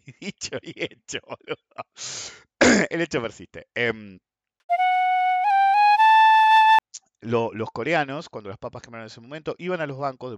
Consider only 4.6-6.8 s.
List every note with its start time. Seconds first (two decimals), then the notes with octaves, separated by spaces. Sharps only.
4.70 F5
4.78 F#5
5.44 G#5
5.50 G5
5.74 G#5
5.98 A5